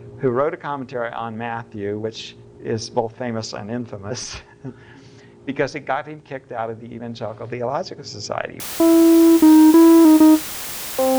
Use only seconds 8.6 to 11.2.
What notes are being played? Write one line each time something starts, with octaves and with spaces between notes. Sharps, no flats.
E4
D#4
E4
D#4
D#4
C4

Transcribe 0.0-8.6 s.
who wrote a commentary on Matthew, which is both famous and infamous, because it got him kicked out of the Evangelical Theological Society.